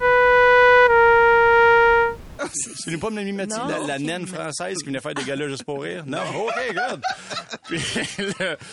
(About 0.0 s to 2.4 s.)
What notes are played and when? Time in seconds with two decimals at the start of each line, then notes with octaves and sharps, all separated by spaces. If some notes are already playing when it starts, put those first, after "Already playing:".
Already playing: B4
0.89 A#4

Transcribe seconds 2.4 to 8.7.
C'est pas Mimi Mati, Non. la, la naine française qui venait faire des galas juste pour rire? Non, OK, good. Puis, le-